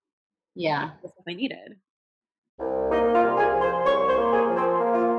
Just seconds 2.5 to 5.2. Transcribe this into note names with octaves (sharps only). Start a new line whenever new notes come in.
C2
A#3 D#4 D#5
F4 F5
C2
G#4 G#5
F3
C5 C6
C2 C#5 C#6
C5 C6
A#3
G#4 G#5
F3
C4 C5
A#3
F4